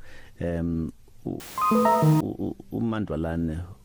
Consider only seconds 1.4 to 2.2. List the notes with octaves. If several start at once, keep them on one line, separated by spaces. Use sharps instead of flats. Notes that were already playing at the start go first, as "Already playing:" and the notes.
C6 D#6
A3 B4
E5 A#5
D#3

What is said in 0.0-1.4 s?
Em